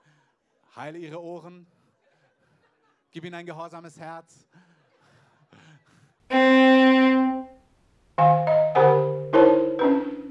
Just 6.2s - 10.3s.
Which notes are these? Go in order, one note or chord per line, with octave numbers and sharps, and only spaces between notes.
C4
D#3 F5 G#5
D#5
D3 G4 A#4 C5 F#5 G#5
D#4 E4 A#4 C5 C#5 A5
C#4 D4 B4